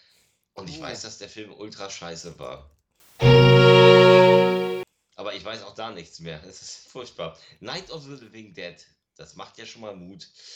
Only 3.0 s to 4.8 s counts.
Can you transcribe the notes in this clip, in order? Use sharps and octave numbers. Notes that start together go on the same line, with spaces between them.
C3 F#3 B3 A#4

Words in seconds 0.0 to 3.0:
Und ich Oh. weiß, dass der Film ultra scheiße war.